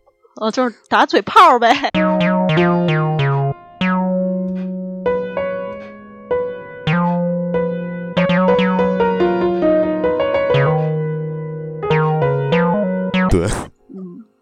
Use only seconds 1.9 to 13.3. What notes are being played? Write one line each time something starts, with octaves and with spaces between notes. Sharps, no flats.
F#3 D#4
F3
F#3
D#3
F3 F4
D#3
C#3
F#3
B4
C#5
G#3
F#3 B4
D#3
D#3
F3
B4
F3 C#5
F3
F#3
B4
F#3
B4
A#4
F4
F4
D#4
D#4
B4
C#5
C#5
C#3 B4
D#3 B4
G#4
D#3 A#4
C#3 B4
F3 B4
G#3
F#3
F#3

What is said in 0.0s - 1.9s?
呃，就是打嘴炮呗。